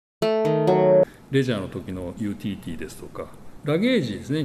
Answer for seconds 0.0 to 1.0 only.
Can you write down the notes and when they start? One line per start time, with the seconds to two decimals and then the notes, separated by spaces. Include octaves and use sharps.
0.22 A3
0.45 D#3
0.67 F#3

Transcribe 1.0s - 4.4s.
レジャーの時のユーティリティですとかラゲージですね。